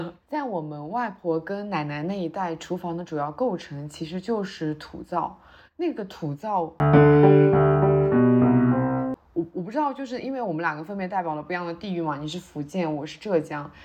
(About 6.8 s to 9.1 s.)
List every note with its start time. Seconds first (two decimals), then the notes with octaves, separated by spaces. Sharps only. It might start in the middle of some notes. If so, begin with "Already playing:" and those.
Already playing: D2
6.93 D3
7.23 G3
7.53 D2
7.82 G3
8.12 B2
8.41 C2
8.71 C4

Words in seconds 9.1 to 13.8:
我我不知道，就是因为我们两个分别代表了不一样的地域嘛，你是福建，我是浙江，